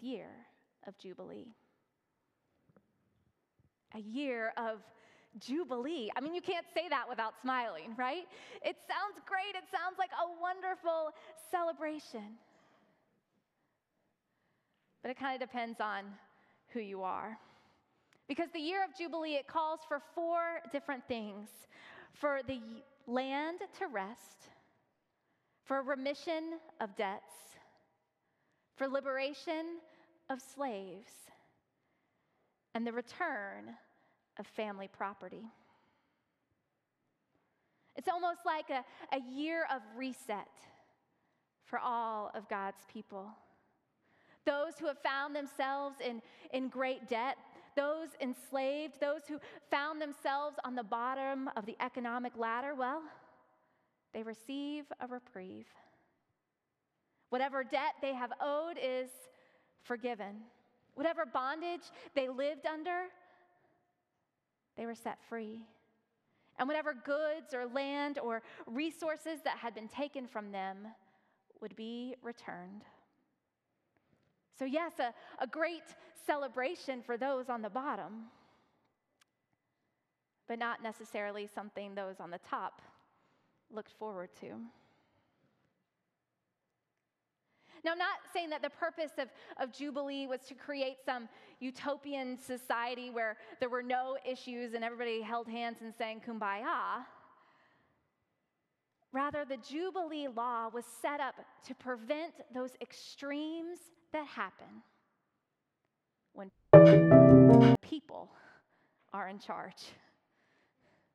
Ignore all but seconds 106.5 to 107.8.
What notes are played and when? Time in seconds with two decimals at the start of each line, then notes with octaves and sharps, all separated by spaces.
106.73 E3 D5
106.93 E3
107.11 C3 E5
107.30 C3
107.49 A#3